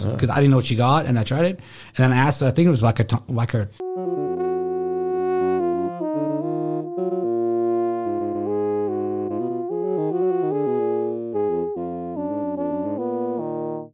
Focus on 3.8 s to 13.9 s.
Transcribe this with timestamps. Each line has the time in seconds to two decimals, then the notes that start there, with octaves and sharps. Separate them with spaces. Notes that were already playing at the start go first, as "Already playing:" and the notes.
Already playing: F#4
3.96 F#3
4.06 F3
4.17 D3
4.27 F2
4.37 F#4
5.13 F2
5.19 F#2
5.40 F#2
5.60 F2 F4
5.74 F#2
5.88 F3
6.01 D#4
6.15 D3
6.29 D3
6.42 D#3 F4
6.83 F4
6.97 F#3
7.11 F#3
7.24 A#2
8.06 G#2
8.20 G#2
8.34 G#2
8.47 G#4
8.89 F#4
9.30 G#2 F4
9.40 B2
9.50 B2
9.70 F3 G#4
9.84 F#3
9.98 D#3
10.12 F3 F#4
10.22 F#3
10.32 F3
10.42 D#3
10.52 D3 G#4
10.66 B2
10.80 A#2
11.34 G#2 G#4
11.49 F2
11.76 F2 F4
12.16 F#2 D4
12.30 G#2
12.44 F#2
12.58 F2 D4
12.72 F#2
12.85 G#2
12.98 A#2 B3
13.40 D#3